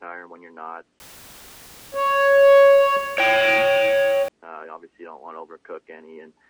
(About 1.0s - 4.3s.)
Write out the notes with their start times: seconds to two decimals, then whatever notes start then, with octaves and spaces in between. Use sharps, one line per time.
1.95 C#5
3.18 C#5 G5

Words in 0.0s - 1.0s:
tire and when you're not.